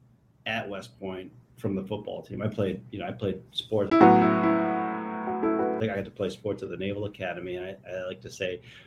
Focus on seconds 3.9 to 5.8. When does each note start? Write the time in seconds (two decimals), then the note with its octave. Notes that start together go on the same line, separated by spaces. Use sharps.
3.91 E4
4.01 A2 F#3 B3 F#4
4.21 E4
4.43 E4
5.27 F#4
5.43 E4 A4
5.59 F#4 B4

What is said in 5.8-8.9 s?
I got to play sports at the Naval Academy, and I, I like to say